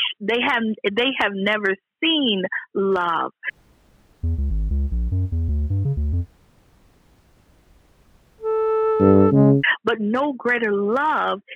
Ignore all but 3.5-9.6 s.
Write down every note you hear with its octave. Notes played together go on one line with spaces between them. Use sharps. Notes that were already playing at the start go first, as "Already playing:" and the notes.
E2
C#2
G#1
C#2
A#1
F#2
E2
D2
G2
C#3
D2
F2
A4
G2
C#3 G#3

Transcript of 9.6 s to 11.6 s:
but no greater love